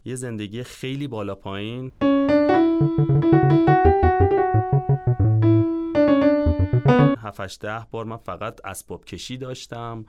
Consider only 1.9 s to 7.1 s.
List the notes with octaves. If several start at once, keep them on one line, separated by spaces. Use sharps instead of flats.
C#4
D4
F#4
E4
D3
D3
C#3
D3
E4
D3 F#4
C#3
D3 E4
D3 F#4
E2 G4
E2 F#4
F#2 G4
G4
F#4
A2
C#3
C#3
B2
G2
A2
E4
D4
C#4
D4
E2
F#2
B2
C#3
B3
D3 C#4